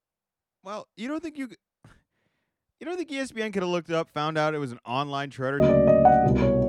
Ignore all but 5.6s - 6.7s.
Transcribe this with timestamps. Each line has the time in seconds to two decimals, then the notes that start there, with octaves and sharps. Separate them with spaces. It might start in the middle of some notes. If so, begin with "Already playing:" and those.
Already playing: D2 C#3 F#3 A#3 D#5
5.69 D5
5.87 D#5
6.05 F#5
6.24 C2 B2 G3
6.42 C#5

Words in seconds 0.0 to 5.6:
Well, you don't think you you don't think ESPN could have looked up, found out it was an online charter